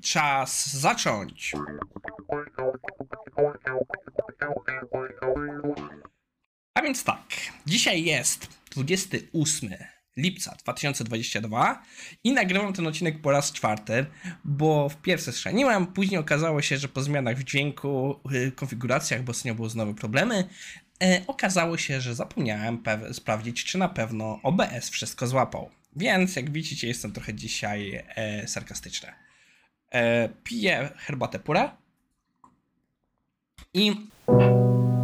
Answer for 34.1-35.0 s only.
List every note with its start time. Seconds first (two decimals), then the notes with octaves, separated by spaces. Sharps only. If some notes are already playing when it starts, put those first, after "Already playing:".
34.28 B2 G3 B3